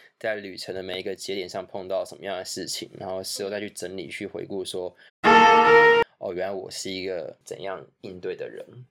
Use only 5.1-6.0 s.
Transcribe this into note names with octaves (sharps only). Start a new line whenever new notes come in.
A#3 A4
A#4